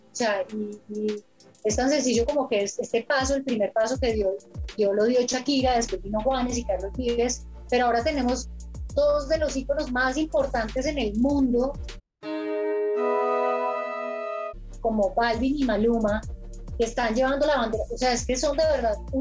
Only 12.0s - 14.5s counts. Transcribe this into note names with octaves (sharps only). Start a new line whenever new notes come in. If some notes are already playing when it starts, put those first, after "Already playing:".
G#3 D#4
B3 D#5 E5 E6